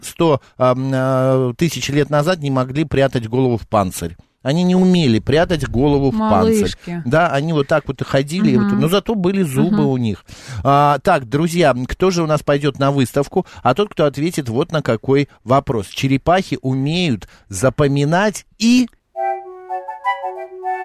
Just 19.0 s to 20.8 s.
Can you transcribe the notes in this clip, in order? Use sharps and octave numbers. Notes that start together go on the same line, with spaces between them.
F#4 E5 G5
F#4
C#5 F#5 A5
F#5 A5
C#5
G5 B5
F#4 F#5 A5
E5 G5
F#4
F#5 A5